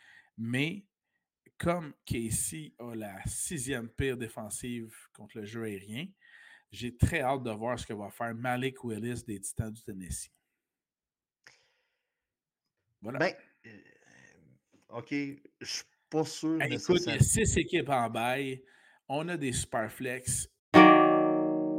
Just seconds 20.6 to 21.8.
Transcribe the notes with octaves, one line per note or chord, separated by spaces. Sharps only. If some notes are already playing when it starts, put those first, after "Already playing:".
D#3 F#3 A#3 D5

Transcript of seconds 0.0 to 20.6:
Mais comme Casey a la sixième pire défensive contre le jeu aérien, j'ai très hâte de voir ce que va faire Malik Willis des Titans du Tennessee. Voilà. Ben, euh, OK, je suis pas sûr. écoute, il y a six équipes en bail on a des super flex.